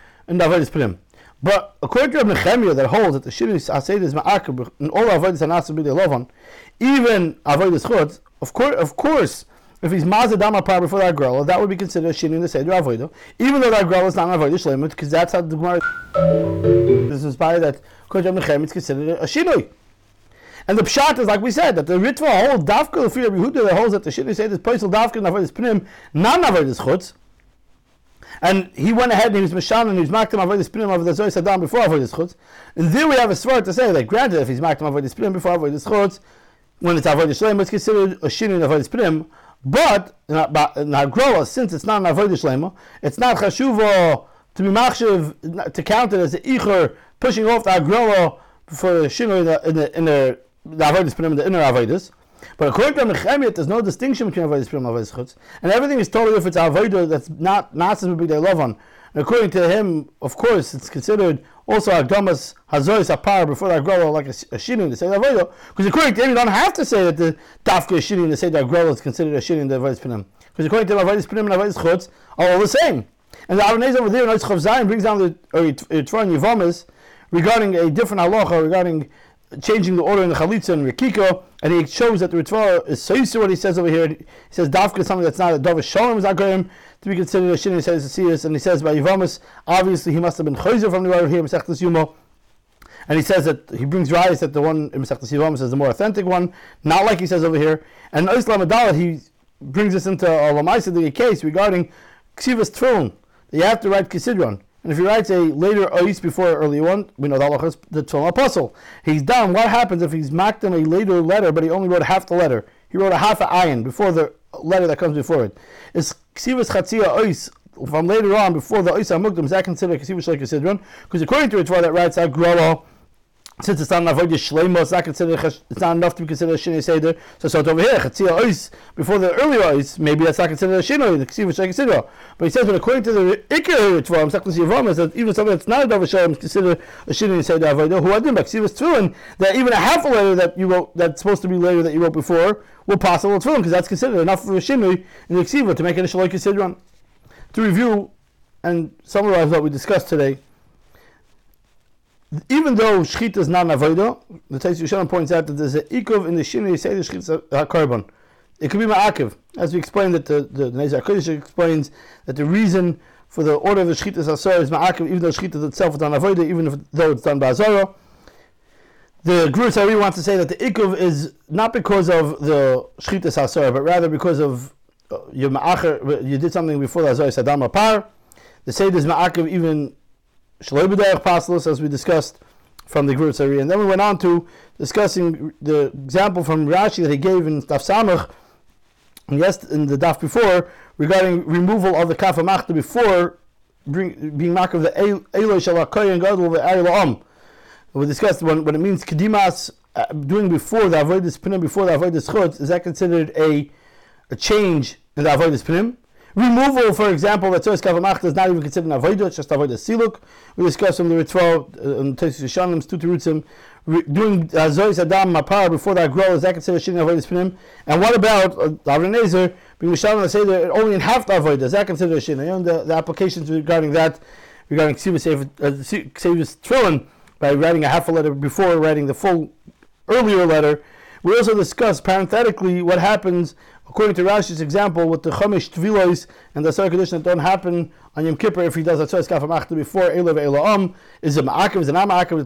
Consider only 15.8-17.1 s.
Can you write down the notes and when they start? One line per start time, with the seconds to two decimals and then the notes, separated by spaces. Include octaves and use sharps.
15.81 F6 F#6
16.14 D2 E3 C#5 D5 E6
16.30 E4 A4
16.44 G2
16.64 C3 D#3 F4 A4 C#5
16.87 A#2 B3 G4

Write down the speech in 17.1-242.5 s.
is inspired that Kodesh Mechem is considered a shinui. And the pshat is like we said that the ritva holds dafka fear of Yehuda that holds that the shini said is poisel dafka and avodah pnim, not avodah chutz. And he went ahead and he was Mishan and he was Maktam Avodah Spinim of the Zoy Saddam before Avodah Chutz. And there we have a svart to say that granted if he's Maktam Avodah Spinim before Avodah Chutz, when it's avodah shlema, it's considered a shinin avodah pnim. But in Hagrola, since it's not an avodah shlema, it's not chashuva to be machshiv to count it as an icher pushing off the Hagrola for the shinu in the in the, in the, the avodah pnim, the inner avodas. But according to Mechemit, there's no distinction between avodah pnim and avodah chutz, and everything is totally if it's avodah that's not supposed to be their love. And according to him, of course, it's considered also Agdamas Hazois Apar before that grow like a, a shinin to say that Avodah. Because according to him, you don't have to say that the Dafka is shinin to say that grow is considered a shinin the Avodah Pinim. Because according to Avodah Pinim and Avodah are all the same. And the Aronez over there in Chav Zayin brings down the Tron Yivamas regarding a different halacha regarding changing the order in the chalitza and rikiko, and he shows that the Ritva is so used to what he says over here. He says dafka is something that's not a dove shalom is agayim to be considered a shin. He says see and he says by Yivamis, obviously he must have been chayzer from the order here Masechtas Yuma. And he says that he brings rise that the one in Masechtas Yivamis is the more authentic one, not like he says over here. And Islam he brings us into a lamaisa case regarding ksivas tefillin. You have to write kisidron. And if he writes a later ois before an early one, we know the halacha the Tefillin apostle. He's done. What happens if he's marked in a later letter, but he only wrote half the letter? He wrote a half a ayin before the letter that comes before it. Is ksivas chatzia ois from later on before the ois amugdam is that considered ksivas like sidron? Because according to it, that writes agrola since it's not enough avodah shleima, it's not considered. It's not enough to be considered a shinei seder. So, so over here chatzia ois before the earlier ois. Maybe that's not considered a shinei. The ksiva shleima sidra. But he says, but according to the ikar tvarim, second yivam is that even something that's not a davar shalom is considered a shinei seder avodah. Who adim ksiva tefillin that even a half a letter that you wrote that's supposed to be later that you wrote before will possible tefillin because that's considered enough for a shinei in the ksiva to make it a shalom sidron. To review and summarize what we discussed today even though shchita is not an avodah, the Tais Yushanan points out that there's an ikov in the shinei say the shchita carbon. It could be ma'akiv, as we explained that the the Kodesh explains that the reason for the order of the shchita asar is ma'akiv, even though shchita itself is done avodah, even if, though it's done by azara. The Gevurus Ari wants to say that the ikov is not because of the shchita asar, but rather because of uh, ma'acher, you did something before the azara sadam par. The Seder is ma'akiv even Shaloi B'derech as we discussed from the Gurtzari. And then we went on to discussing the example from Rashi that he gave in Daf Samach, yes, in the Daf before, regarding removal of the Kafamachta before bring, being mark of the Eloi Shalakoy and Gadol the Ariel We discussed when, when it means Kedimas, uh, doing before the Avoidus Pinim, before the Avoidus Chutz, is that considered a, a change in the Avoidus Pinim? Removal, for example, that Tzoyes Kavamachta is not even considered an avodah, it's just avodah siluk. We discussed from the Ritva, um, Tesis Yishanim, Stuterutzim, doing uh, Zoyes Adam Mapar before that grow, is that considered Shin avodah Spinim? And what about uh, Avnei Nezer, being Mishalim, say that only in half the avodah, is that considered Shin? Know, the, the applications regarding that, regarding Ksivus Tefillin, by writing a half a letter before writing the full earlier letter, we also discussed parenthetically what happens according to Rashi's example with the Chumash Tvilos and the Sarah that don't happen on Yom Kippur if he does a Tzos Kafam Achta before Elav Elam. Is it Ma'akim? Is it not Ma'akim?